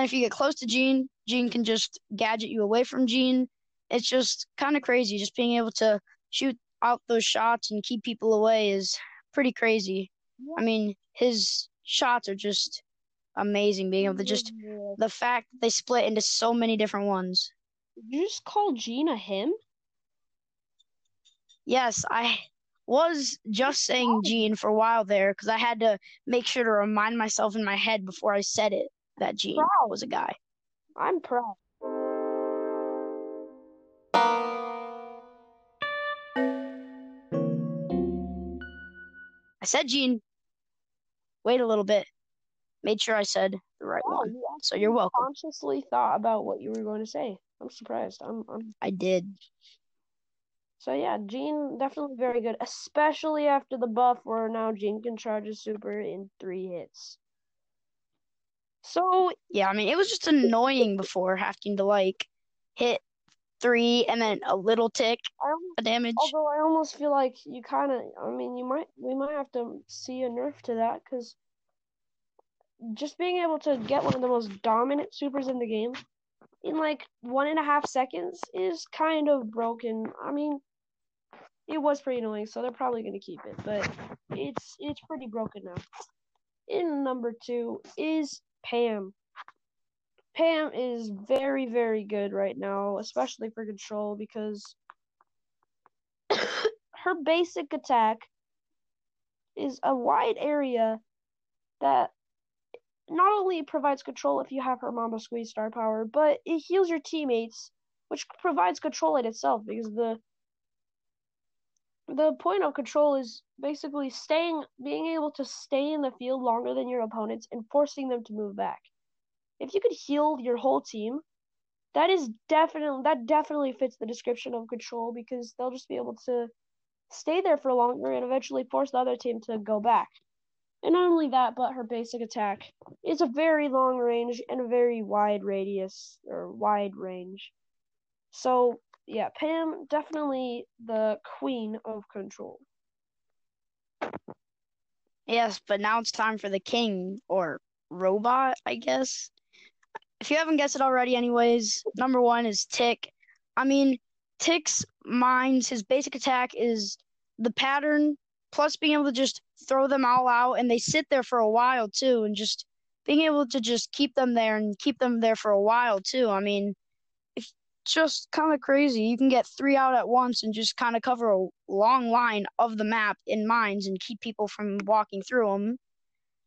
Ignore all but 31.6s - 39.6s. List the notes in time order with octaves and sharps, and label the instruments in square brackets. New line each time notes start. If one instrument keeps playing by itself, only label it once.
[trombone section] C4 D#4 G4 A4 C5
[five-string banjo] A#3 B3
[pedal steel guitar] D5
[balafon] C4 B4 C#5 E5
[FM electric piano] D3 E3 A#3 C4 C#5
D2 F#3 B3 C4 F4
F#6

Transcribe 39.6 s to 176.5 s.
I said Gene. Wait a little bit. Made sure I said the right wow, one. So you're welcome. Consciously thought about what you were going to say. I'm surprised. I'm, I'm I did. So yeah, Gene definitely very good, especially after the buff where now Gene can charge a super in three hits. So Yeah, I mean it was just annoying before having to like hit three and then a little tick almost, of damage. although I almost feel like you kind of, I mean, you might, we might have to see a nerf to that because just being able to get one of the most dominant supers in the game in like one and a half seconds is kind of broken. I mean, it was pretty annoying, so they're probably going to keep it, but it's it's pretty broken now. In number two is Pam. Pam is very very good right now, especially for control because her basic attack is a wide area that not only provides control if you have her Mama's Squeeze star power, but it heals your teammates, which provides control in itself because the the point of control is basically staying being able to stay in the field longer than your opponents and forcing them to move back. If you could heal your whole team, that is definitely that definitely fits the description of control because they'll just be able to stay there for longer and eventually force the other team to go back. And not only that, but her basic attack is a very long range and a very wide radius or wide range. So yeah, Pam definitely the queen of control. Yes, but now it's time for the king or robot, I guess. If you haven't guessed it already, anyways, number one is Tick. I mean, Tick's mines, his basic attack is the pattern, plus being able to just throw them all out, and they sit there for a while too, and just being able to just keep them there and keep them there for a while too. I mean, it's just kind of crazy. You can get three out at once and just kind of cover a long line of the map in mines and keep people from walking through them.